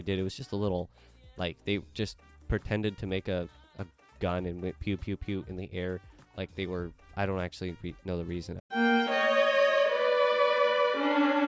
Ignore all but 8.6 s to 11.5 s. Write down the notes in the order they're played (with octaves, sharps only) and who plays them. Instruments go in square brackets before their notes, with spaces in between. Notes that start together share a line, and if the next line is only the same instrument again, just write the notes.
[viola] A#3 G5
C#5 D#5
B4 D5
C#4 D4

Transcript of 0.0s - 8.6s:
did, it was just a little like they just pretended to make a, a gun and went pew pew pew in the air like they were I don't actually know the reason.